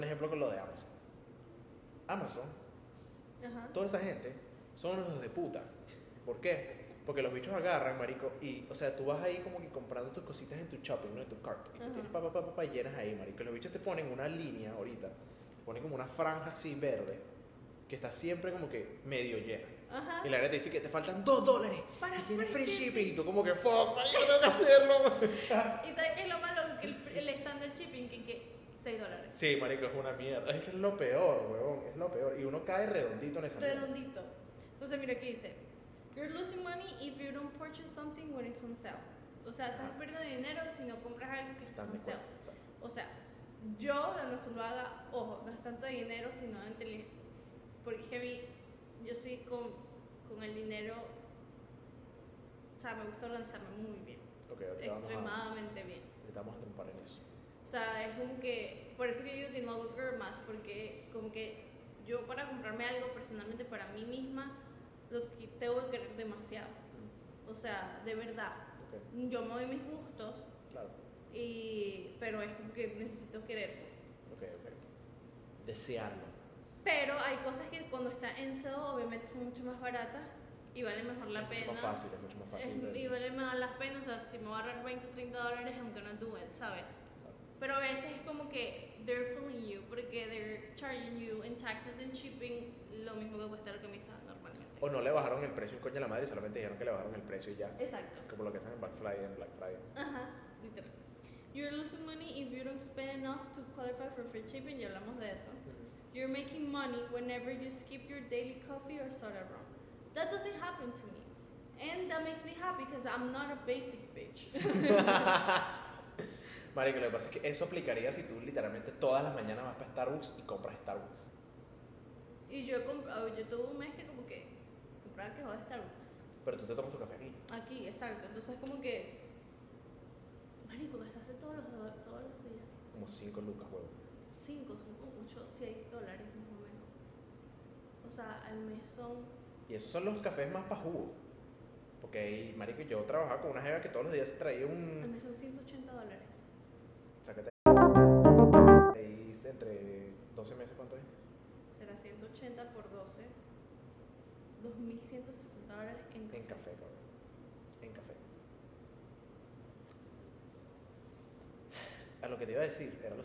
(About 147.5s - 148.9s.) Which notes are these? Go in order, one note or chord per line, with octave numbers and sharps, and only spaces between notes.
C2 C3 G3 D#4
G4
F4
C2 C3 G3 G4
D#2 D3 G3 D#4
A#3
D#2 D3 G3 D#4
G4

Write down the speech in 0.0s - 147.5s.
ejemplo con lo de Amazon. Amazon, Ajá. toda esa gente son hijos de puta. ¿Por qué? Porque los bichos agarran, marico, y, o sea, tú vas ahí como que comprando tus cositas en tu shopping, ¿no? En tu cart. Y tú Ajá. tienes papá, papá, papá, llenas ahí, marico. Y los bichos te ponen una línea ahorita, te ponen como una franja así verde, que está siempre como que medio llena. Ajá. Y la gente te dice que te faltan dos dólares Para y tienes free shipping. shipping. Y tú como que, fuck, marico, tengo que hacerlo. ¿Y sabes qué es lo malo? Que el, el estándar shipping, que, que 6 dólares. sí, marico, es una mierda. Es que es lo peor, huevón, es lo peor. Y uno cae redondito en esa mierda. Redondito. Entonces, mira aquí dice: You're losing money if you don't purchase something when it's on sale. O sea, estás perdiendo dinero si no compras algo que está on sale. O sea, yo, Dana Zuluaga, ojo, no es tanto de dinero, sino de inteligencia. Porque heavy, yo soy con, con el dinero. O sea, me gusta organizarme muy bien. Ok, ahorita vamos a, Extremadamente bien. vamos a en eso. O sea, es como que, por eso que digo que no hago girl math, porque como que yo para comprarme algo personalmente para mí misma, lo que tengo que querer demasiado. O sea, de verdad. Ok, Yo me doy mis gustos, claro. y, pero es como que necesito quererlo. Ok, ok. Desearlo. Pero hay cosas que cuando está en sale obviamente son mucho más baratas y vale mejor la es pena. mucho más fácil, es mucho más fácil. Es- y vale mejor las penas, o sea, si me voy a ahorrar 20 o 30 dólares, aunque no do it, ¿sabes? Pero a veces es como que they're fooling you porque they're charging you in taxes and shipping lo mismo que cuesta la camisa normalmente. O no le bajaron el precio un coño a la madre y solamente dijeron que le bajaron el precio y ya. Exacto. Como lo que hacen en Black Friday en Black Friday. Ajá, literal. You're losing money if you don't spend enough to qualify for free shipping, ya hablamos de eso. You're making money whenever you skip your daily coffee or soda run. That doesn't happen to me. And that makes me happy because I'm not a basic bitch. Marico, lo que pasa es que eso aplicaría si tú literalmente todas las mañanas vas para Starbucks y compras Starbucks. y yo he comprado, yo tuve un mes que como que compraba que de Starbucks. Pero tú te tomas tu café aquí. Aquí, exacto. Entonces como que... Marico, gastaste todos los, do- todos los días. Como 5 lucas, huevo. 5, son como 8, 6 dólares más o menos. O sea, al mes son... Y esos son los cafés más para jugo. Porque ahí, marico, yo trabajaba con una jeva que todos los días traía Al un... mes son 180 dólares. Sácate